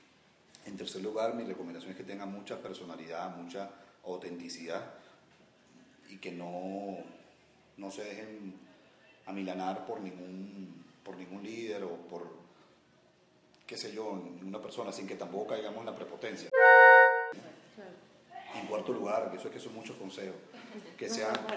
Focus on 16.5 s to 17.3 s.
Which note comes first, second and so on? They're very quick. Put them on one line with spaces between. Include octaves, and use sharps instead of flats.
C5 A#4 F#5 A#5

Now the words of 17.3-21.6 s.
¿no? En cuarto lugar, que eso es que son muchos consejos, que sean,